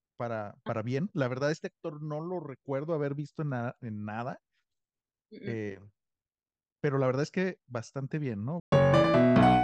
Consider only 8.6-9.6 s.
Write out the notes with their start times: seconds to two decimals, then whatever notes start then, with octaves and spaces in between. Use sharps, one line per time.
8.72 F#1 C#5
8.93 E3 D5
9.04 D5
9.14 B2 E5
9.36 B1
9.43 F#5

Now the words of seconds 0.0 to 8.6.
para, para bien. La verdad, este actor no lo recuerdo haber visto en, na- en nada, eh, pero la verdad es que bastante bien, ¿no?